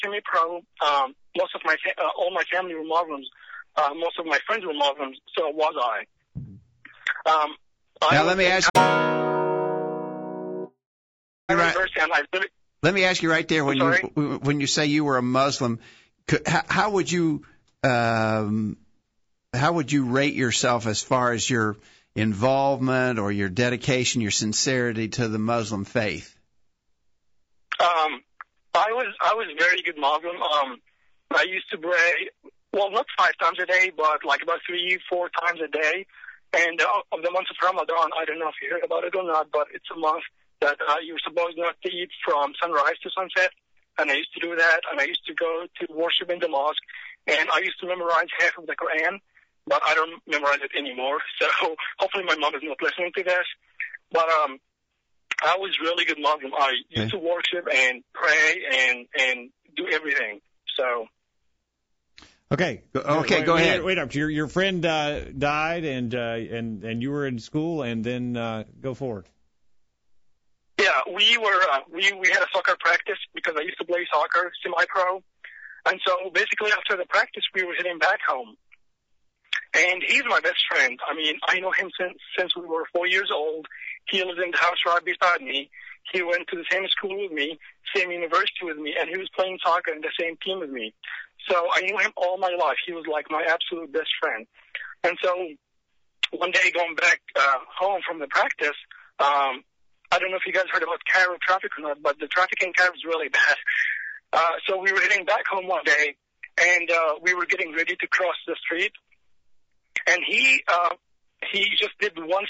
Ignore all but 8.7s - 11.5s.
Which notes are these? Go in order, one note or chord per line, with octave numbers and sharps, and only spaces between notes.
D#3 F#3 B3 A#4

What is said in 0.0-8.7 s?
semi-pro. Um, most of my fa- uh, all my family were Muslims. Uh, most of my friends were Muslims. So was I. Um, I Now, let me ask